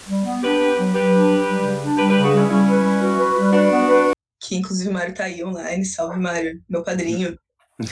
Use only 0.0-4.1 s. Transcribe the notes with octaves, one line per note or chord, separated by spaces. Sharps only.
G3
B3
D4 G4 B4
B3
F#3
F#3 G4 B4
D4
F#3
G3
C#3
D4
G3 G4 B4
C#3 G4 B4
D4 F#4
G3 C#4 E4
G3 C#4 E4
B4
G3
F#4
B4
G3
D4 F#4 B4
B3
B4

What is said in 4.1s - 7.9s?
que inclusive o Mário tá aí online, salve Mário, meu padrinho.